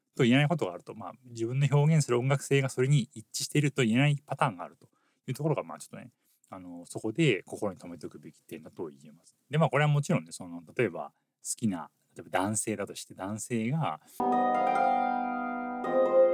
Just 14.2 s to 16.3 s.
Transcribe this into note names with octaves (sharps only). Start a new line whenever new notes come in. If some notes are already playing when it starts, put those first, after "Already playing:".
Already playing: G3 B3 D#4
D#5
F5
G5
F5
G#3 C4 F4 D#5
C5